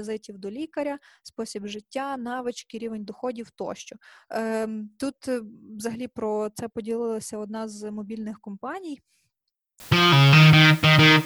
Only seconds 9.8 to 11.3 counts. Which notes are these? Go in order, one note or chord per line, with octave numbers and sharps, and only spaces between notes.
F3
C#3
D#3
D#3
D#3
D#3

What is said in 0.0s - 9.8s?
візитів до лікаря, спосіб життя, навички, рівень доходів тощо. Ем, тут е, взагалі про це поділилася одна з мобільних компаній.